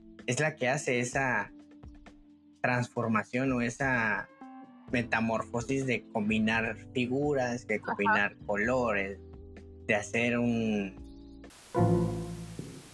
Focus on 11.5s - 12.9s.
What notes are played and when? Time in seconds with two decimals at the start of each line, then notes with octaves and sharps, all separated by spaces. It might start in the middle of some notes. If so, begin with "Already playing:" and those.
11.75 A1 F3 F4 B4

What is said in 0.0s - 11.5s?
es la que hace esa transformación o esa metamorfosis de combinar figuras, de combinar colores, de hacer un,